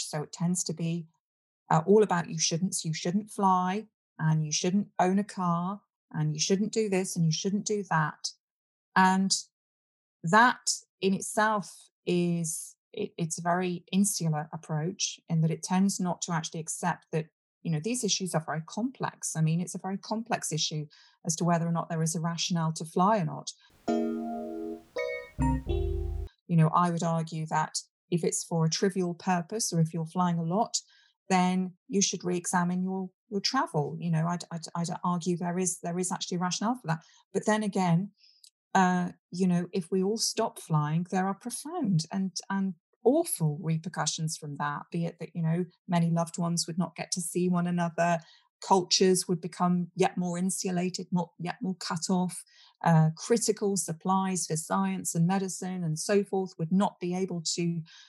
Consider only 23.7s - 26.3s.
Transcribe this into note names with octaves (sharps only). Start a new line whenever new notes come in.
A#3 E4 G#4 D#5 F5
B4 C#5 D#5 A#6 C#7
B1 D3 C4 A#5
G1 D#2 F4 G4